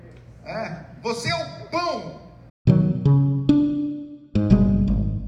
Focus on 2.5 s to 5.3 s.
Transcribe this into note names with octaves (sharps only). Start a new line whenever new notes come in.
B2 D#3 F#3
C#3
D4
G#2
F#1 B2 G3 G#3
G#1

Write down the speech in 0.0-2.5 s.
É, você é o pão